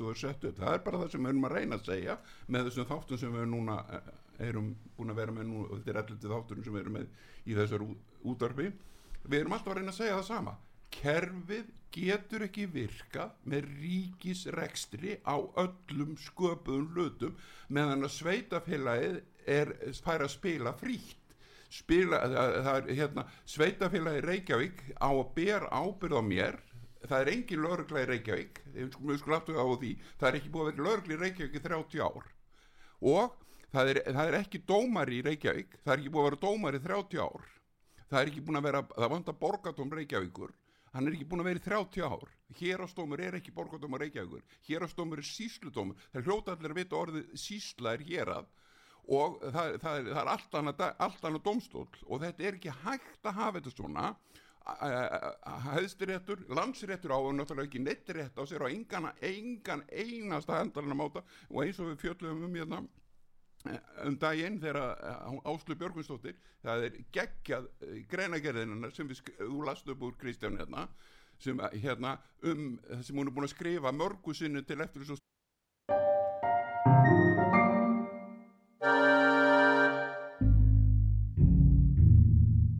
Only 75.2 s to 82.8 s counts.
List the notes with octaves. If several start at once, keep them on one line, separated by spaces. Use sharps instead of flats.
D5 G5
F5 A#5
C3
G#2 F3 A#6
F#3 F5
G3 A#3 D6 C7
C#3 A#4 D5 G5
G#1 C4
F1 A#1 C#3 F3
E1 D#2 A2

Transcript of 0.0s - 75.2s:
og það er sett upp, það er bara það sem við erum að reyna að segja með þessum þáttum sem við núna eh, erum búin að vera með nú, þetta er allir þátturum sem við erum með í þessar útarfi við erum alltaf að reyna að segja það sama. Kerfið getur ekki virkað með ríkisrekstri á öllum sköpuðum hlutum meðan að sveitafélagið er fær að spila frítt. Spila, það, það er hérna sveitafélagið Reykjavík á að bera ábyrð á mér það er engin lögregla í Reykjavík. Það er ekki búið að vera lögregla í Reykjavík í 30 ár. Og það er, það er ekki dómari í Reykjavík. Það er ekki búið að vera dómari í 30 ár. Það er ekki búin að vera, það vantar borgatóm Reykjavíkur, hann er ekki búin að vera í 30 ár, hérastómur er ekki borgatóm Reykjavíkur, hérastómur er sísludómur, það er hljóta allir að vita orðið sísla er hérað. Og það, það, það er allt annað, allt annað domstól og þetta er ekki hægt að hafa þetta svona hæðstiréttur, landsréttur á og náttúrulega ekki nettrétt á sér og engan, engan einasta hendalinna máta. Og eins og við fjöldum um hérna um daginn þegar Áslu Björgvinsdóttir það er geggjað greinagerðinina sem við, þú last upp úr Kristján hérna sem hérna um sem hún er búin að skrifa mörgu sinni til eftir þess að